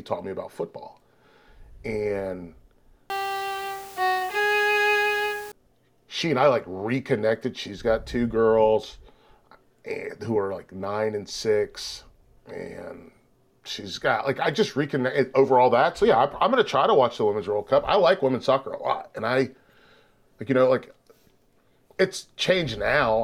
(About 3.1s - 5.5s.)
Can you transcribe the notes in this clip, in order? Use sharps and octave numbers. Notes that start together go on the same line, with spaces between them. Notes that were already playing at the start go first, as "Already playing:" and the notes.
Already playing: G4
F#4
G#4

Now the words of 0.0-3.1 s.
taught me about football. And